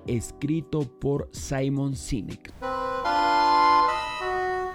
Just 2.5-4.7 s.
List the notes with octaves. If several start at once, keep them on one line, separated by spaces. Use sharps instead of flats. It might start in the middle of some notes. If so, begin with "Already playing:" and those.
C4 B4
D4 F4 B4 F5 C6
D#5 B5 E6
F#4